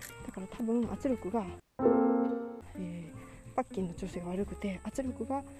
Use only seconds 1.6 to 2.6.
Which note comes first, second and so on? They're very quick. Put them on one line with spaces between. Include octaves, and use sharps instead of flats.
C4 A4 A#3